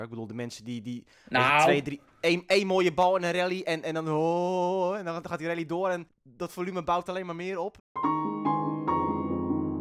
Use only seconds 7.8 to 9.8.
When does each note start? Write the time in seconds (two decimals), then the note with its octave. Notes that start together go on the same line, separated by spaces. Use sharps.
7.96 C6
8.03 D#3 A#5 C#6
8.24 G#3
8.45 D#3 G#5 C6
8.66 D#3
8.87 F2 A#5 C#6
9.08 G#3
9.29 F2
9.50 D#3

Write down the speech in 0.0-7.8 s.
Ik bedoel, de mensen die, die Nou, twee, drie, één, één mooie bal in een rally en, en dan, oh, en dan gaat die rally door en dat volume bouwt alleen maar meer op.